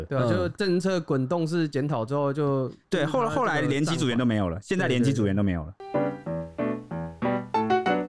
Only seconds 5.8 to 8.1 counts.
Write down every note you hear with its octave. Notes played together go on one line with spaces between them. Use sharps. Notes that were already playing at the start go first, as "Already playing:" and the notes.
Already playing: G4 G5
C#3 G3 B3 D4
E2
B2 A3 D4
E2
B2 G3
A2 A4 A5
F#4 F#5
F#3 B3 D4 F#4 F#5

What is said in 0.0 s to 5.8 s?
对啊，就政策滚动式检讨之后就对，后来后来连机组员都没有了，现在连机组员都没有了。